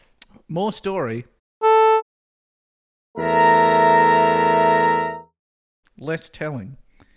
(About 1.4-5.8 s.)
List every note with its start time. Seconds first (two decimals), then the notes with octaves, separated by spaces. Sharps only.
1.63 A4
3.18 E2 A3 A#4 E5 A#5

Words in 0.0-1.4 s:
More story,